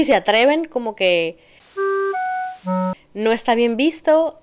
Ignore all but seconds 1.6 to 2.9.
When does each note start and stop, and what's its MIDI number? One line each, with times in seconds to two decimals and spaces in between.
1.77 2.11 67
2.14 2.52 78
2.66 2.91 54